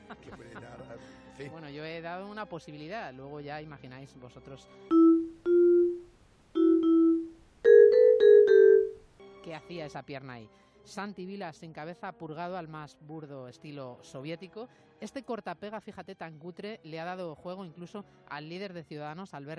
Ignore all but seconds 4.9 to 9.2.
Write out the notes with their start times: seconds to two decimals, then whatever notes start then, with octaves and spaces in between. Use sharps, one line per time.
4.91 E4
5.46 F4
6.55 E4 F#4
6.83 E4
7.65 G#4 A#4
7.92 A4 B4
8.20 G#4 A#4
8.47 G4 A4